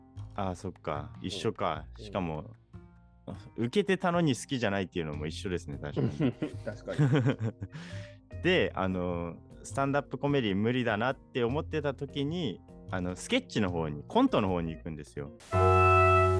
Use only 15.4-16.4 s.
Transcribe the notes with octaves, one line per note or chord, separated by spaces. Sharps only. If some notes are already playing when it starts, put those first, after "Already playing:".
F#2 E5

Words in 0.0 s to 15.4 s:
ああ、そっか。一緒か。うんしかも、受けてたのに好きじゃないっていうのも一緒ですね、確かに。確かに。で、あの、スタンダップコメディ無理だなって思ってた時に、あのスケッチの方に、コントの方に行くんですよ。